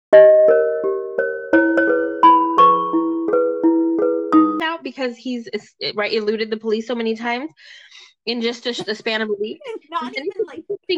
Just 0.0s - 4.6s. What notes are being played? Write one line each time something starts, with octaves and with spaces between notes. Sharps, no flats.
G4 D#5
A#4 C#5
G4
A#4 C#5
E4 C#5
C#5
G#4 B4
E4 B5
G#4 B4 C#6
E4
G#4 B4
E4
G#4 B4
D#4 D#6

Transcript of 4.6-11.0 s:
out because he's right eluded the police so many times in just a, span of a week. not even like